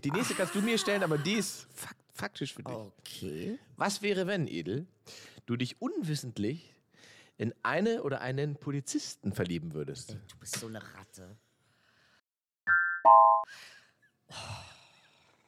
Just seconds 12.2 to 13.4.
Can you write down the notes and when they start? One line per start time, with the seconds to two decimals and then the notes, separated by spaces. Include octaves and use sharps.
12.67 F6 G6 A6
13.05 E5 G#5 A#5 C6